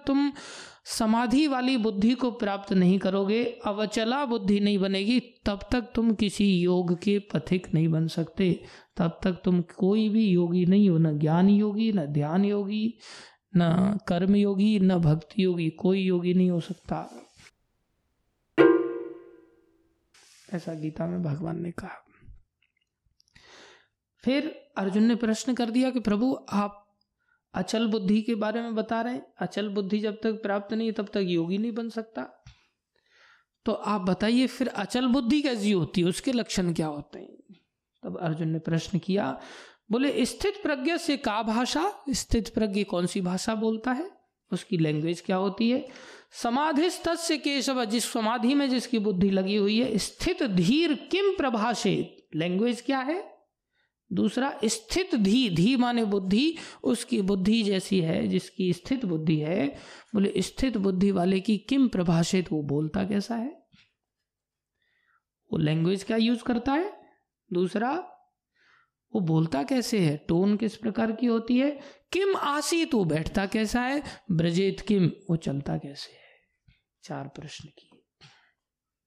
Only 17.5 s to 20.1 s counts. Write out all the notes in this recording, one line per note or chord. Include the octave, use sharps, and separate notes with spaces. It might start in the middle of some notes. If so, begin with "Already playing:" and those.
E4 F4 G4 A#4 C5